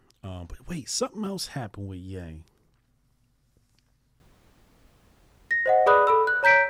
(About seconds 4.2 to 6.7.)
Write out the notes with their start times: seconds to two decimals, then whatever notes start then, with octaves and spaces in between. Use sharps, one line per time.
5.51 A#6
5.66 C5 D#5 F#5
5.86 G#4 B4 D5 B5 D#6 F#6
6.07 A4 B5 E6
6.27 F#6
6.43 C#5 A#5 G6 B6 D7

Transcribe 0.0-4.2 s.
Um, but wait, something else happened with Ye.